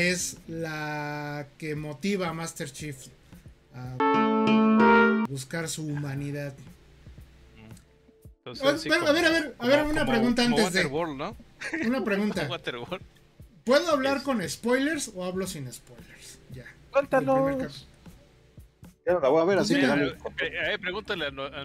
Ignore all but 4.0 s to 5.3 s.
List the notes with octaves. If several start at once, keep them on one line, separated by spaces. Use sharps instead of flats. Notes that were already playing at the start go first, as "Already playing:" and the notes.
Already playing: C#4 A4
A3
A3
G4 A#4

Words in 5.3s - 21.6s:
buscar su humanidad. entonces, a ver, a ver, a ver, una pregunta antes de-. Una pregunta. ¿Puedo hablar con spoilers o hablo sin spoilers? Ya. Cuéntanos. Ya la voy a ver, así Sí, que dale. Eh, eh, pregúntale a, a